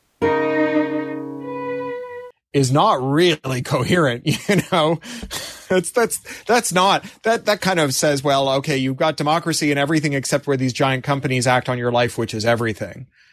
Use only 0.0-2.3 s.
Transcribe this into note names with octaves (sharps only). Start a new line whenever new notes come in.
C#3 D#4 A#4
B4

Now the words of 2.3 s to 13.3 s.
is not really coherent, you know. that's that's that's not that that kind of says, well, okay, you've got democracy and everything except where these giant companies act on your life, which is everything.